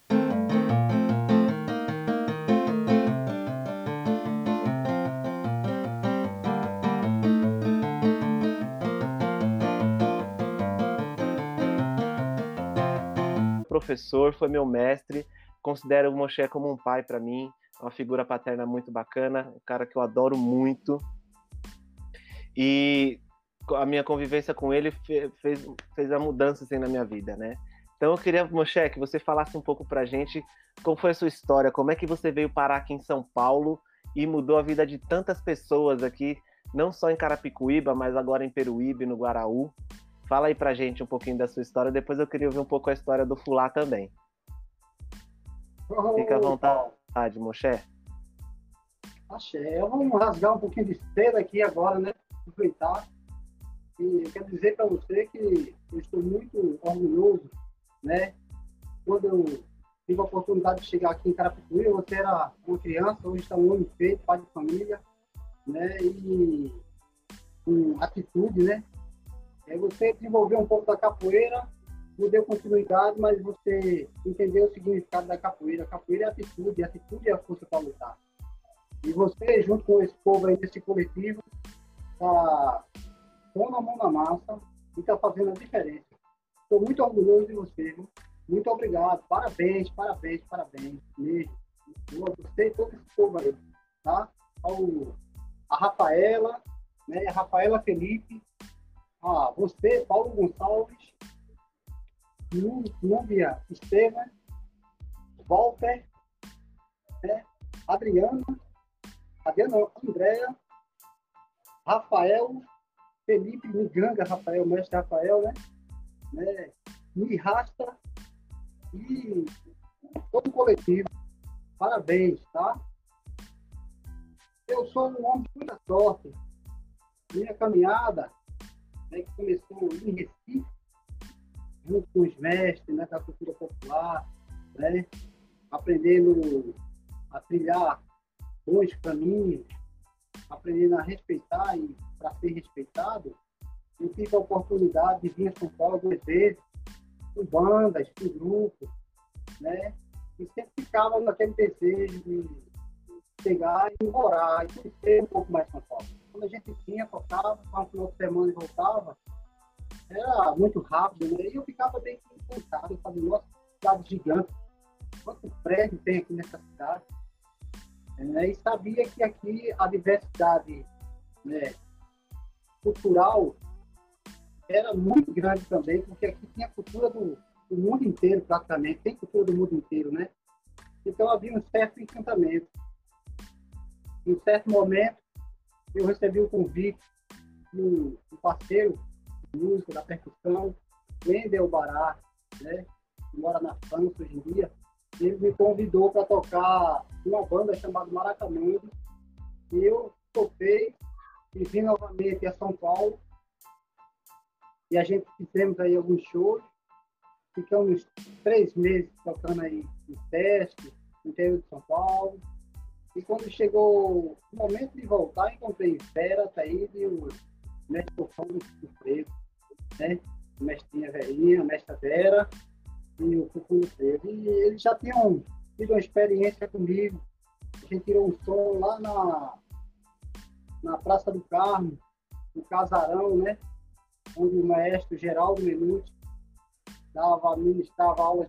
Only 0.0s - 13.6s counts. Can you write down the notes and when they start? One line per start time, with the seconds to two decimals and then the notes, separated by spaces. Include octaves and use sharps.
0.10 D#3 A3 C4
0.30 G2
0.49 D#3 A3 C4
0.69 A#2
0.89 F3 A3 C4
1.09 A#2
1.29 F3 A3 C4
1.48 D#3
1.68 A#3 D#4
1.88 D#3
2.07 A#3 D#4
2.28 D#3
2.48 A3 C4 F4
2.67 D#3
2.87 A3 C4 F4
3.07 C3
3.27 G3 D4
3.47 C3
3.66 G3 D4
3.86 D3
4.05 A3 D4 F4
4.25 D3
4.46 A3 D4 F4
4.65 C3
4.85 F3 C4
5.05 C3
5.24 F3 C4
5.44 A#2
5.64 G3 C4
5.84 A#2
6.03 G3 C4
6.24 G2
6.44 D3 G3 A#3
6.63 G2
6.83 D3 G3 A#3
7.03 A2
7.23 A3 D#4
7.42 A2
7.62 A3 D#4
7.82 D3
8.02 A3 D#4
8.21 D3
8.41 A3 D#4
8.61 C3
8.81 F3 A#3
9.01 C3
9.20 F3 A#3
9.40 A2
9.60 F3 A#3 D4 F4
9.80 A2
9.99 F3 A#3 D4 F4
10.19 G2
10.39 F3 A#3
10.59 G2
10.79 F3 A#3
10.98 D3
11.18 F3 C4 D#4
11.38 D3
11.58 F3 C4 D#4
11.78 C3
11.97 D#3 A#3
12.17 C3
12.37 D#3 A#3
12.57 F2
12.76 C3 F3 C4 F4
12.96 F2
13.16 C3 F3 C4 F4
13.36 A2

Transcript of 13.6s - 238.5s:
professor, foi meu mestre. Considero o Moshe como um pai para mim, uma figura paterna muito bacana, um cara que eu adoro muito. E a minha convivência com ele fez, fez a mudança assim, na minha vida, né? Então eu queria, Moshe, que você falasse um pouco pra gente como foi a sua história, como é que você veio parar aqui em São Paulo e mudou a vida de tantas pessoas aqui não só em Carapicuíba, mas agora em Peruíbe, no Guaraú. Fala aí pra gente um pouquinho da sua história, depois eu queria ouvir um pouco a história do Fulá também. Fica à vontade, Moché. Axé, vamos rasgar um pouquinho de seda aqui agora, né? Aproveitar. E eu quero dizer para você que eu estou muito orgulhoso, né? Quando eu tive a oportunidade de chegar aqui em Carapicuíba, você era uma criança, hoje está um homem feito, pai de família né? E com atitude, né? É você desenvolveu um pouco da capoeira, não deu continuidade, mas você entendeu o significado da capoeira. A capoeira é atitude, a atitude é a força para lutar. E você, junto com esse povo aí desse coletivo, tá pondo a mão na massa e tá fazendo a diferença. Estou muito orgulhoso de você, viu? Muito obrigado. Parabéns, parabéns, parabéns. Mesmo. Você e todo esse povo aí, tá? Ao a Rafaela, né, a Rafaela Felipe, a você, Paulo Gonçalves, Núbia Estevam, Walter, né, Adriana, Adriana Andréa, Rafael, Felipe Miganga, Rafael, mestre Rafael, né? né Mirasta e todo o coletivo. Parabéns, tá? Eu sou um homem de muita sorte. Minha caminhada, né, que começou em Recife, junto com os mestres né, da cultura popular, né, aprendendo a trilhar bons caminhos, aprendendo a respeitar e para ser respeitado, eu tive a oportunidade de vir a São Paulo duas vezes, com bandas, com grupos, né? E sempre ficava naquele desejo de chegar e morar e conhecer um pouco mais São Paulo. Quando a gente tinha, tocava, passava um final de semana e voltava, era muito rápido, né? E eu ficava bem encantado, eu falei, nossa, cidade gigante, quanto prédio tem aqui nessa cidade? É, e sabia que aqui a diversidade né, cultural era muito grande também, porque aqui tinha cultura do, do mundo inteiro, praticamente, tem cultura do mundo inteiro, né? Então havia um certo encantamento. Em um certo momento, eu recebi o um convite de um, parceiro de música, da percussão, Wendel Bará, né? que mora na França hoje em dia, ele me convidou para tocar uma banda chamada Maracamundo, e eu topei e vim novamente a São Paulo, e a gente fizemos aí alguns shows, ficamos três meses tocando aí em teste, no interior de São Paulo, e quando chegou o momento de voltar, encontrei Vera, Taíde e o mestre Fofão do Frevo, né? Mestrinha Verinha, a mestra Vera e o Cucu Frevo. E eles já tinham tido uma experiência comigo. A gente tirou um som lá na, na Praça do Carmo, no Casarão, né? Onde o maestro Geraldo Menuti dava, ministrava aulas